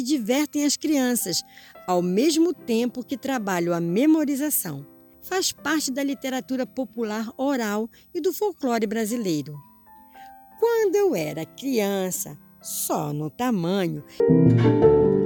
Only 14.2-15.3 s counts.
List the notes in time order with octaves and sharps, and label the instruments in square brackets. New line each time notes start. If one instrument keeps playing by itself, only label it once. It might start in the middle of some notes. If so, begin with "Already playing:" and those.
Already playing: [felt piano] G4 A4 A#4
[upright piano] C3 E3
A#2
A3 D4 G4
[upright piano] D2 [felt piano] A4
[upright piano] D3 G3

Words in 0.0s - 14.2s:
divertem as crianças, ao mesmo tempo que trabalham a memorização. Faz parte da literatura popular oral e do folclore brasileiro. Quando eu era criança, só no tamanho,